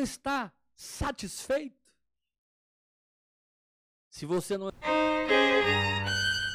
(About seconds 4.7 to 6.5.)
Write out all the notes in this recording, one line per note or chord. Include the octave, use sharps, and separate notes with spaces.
D#4 C5
C#4 G4 G#4 C5 D#5
G2 A#5 D#6
F#6 G6